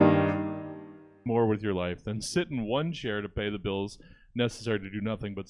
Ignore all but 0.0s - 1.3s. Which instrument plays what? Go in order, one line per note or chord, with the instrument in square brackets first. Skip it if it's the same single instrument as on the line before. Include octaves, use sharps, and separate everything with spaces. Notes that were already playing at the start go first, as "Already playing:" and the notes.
Already playing: [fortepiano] G2 D#3 G3 A#3 D#4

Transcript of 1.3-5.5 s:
more with your life than sit in one chair to pay the bills necessary to do nothing but